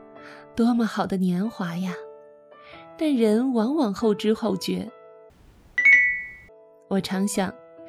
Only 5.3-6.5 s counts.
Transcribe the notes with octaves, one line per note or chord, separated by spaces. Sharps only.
B6
C#7
B6